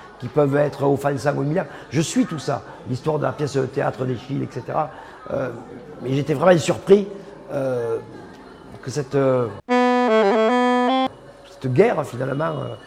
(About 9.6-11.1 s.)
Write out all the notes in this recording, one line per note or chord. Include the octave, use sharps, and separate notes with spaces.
B3
A3
G3
B3
A3
B3
C4